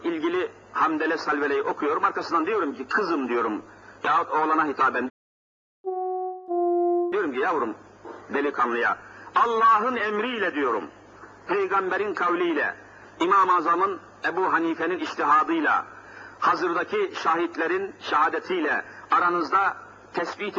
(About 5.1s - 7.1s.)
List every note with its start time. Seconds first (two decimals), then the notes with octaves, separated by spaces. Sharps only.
5.86 F#4
6.49 F4